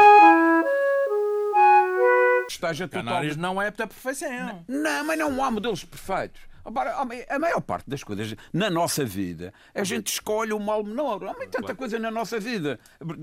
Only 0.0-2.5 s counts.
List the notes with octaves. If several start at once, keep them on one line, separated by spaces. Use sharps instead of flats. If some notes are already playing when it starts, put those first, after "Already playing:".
Already playing: G#4 G#5
E4
C#5
G#4
F#4 G#5
B4